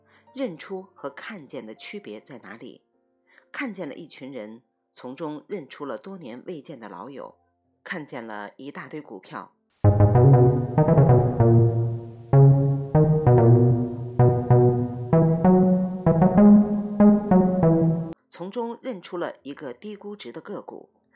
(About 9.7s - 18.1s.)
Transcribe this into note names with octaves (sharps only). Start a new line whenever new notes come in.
G#2
G#2
B2
C#3
B2
D#3
E3
C#3
B2
A#2
C#3
D#3
B2
A#2
B2
B2
B2
E3
F#3
E3
F#3
G#3
G#3
F#3
E3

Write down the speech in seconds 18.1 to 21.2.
从中认出了一个低估值的个股；